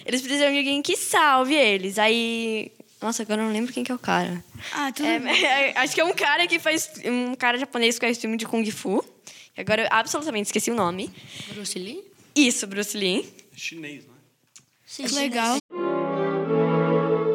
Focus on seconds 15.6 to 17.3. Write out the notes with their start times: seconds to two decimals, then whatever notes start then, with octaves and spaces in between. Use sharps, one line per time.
15.73 E3 G3 C#4 F4
16.09 G4
16.45 E3 A#3 C#4 A4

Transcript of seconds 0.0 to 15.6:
Eles precisam de alguém que salve eles. Aí... Nossa, agora eu não lembro quem que é o cara. Ah, tudo É, bem. é, acho que é um cara que faz. Um cara japonês que faz filme de Kung Fu. Agora eu absolutamente esqueci o nome. Bruce Lee? Isso, Bruce Lee. Chinês, né? Sim, Que legal.